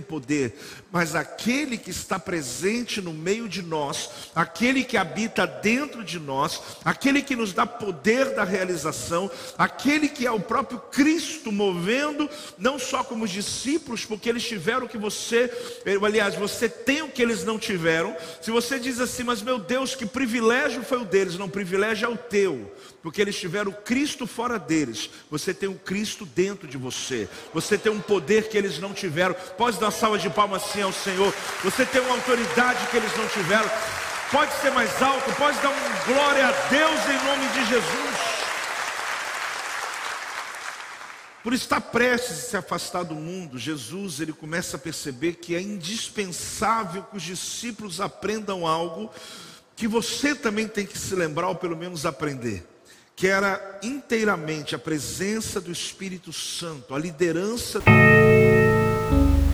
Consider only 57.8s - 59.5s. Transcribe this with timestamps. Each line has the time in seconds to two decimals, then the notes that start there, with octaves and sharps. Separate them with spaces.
57.87 A2 C#3 E3 A3 F#4 A4 D#5
59.09 G1 D2 C#4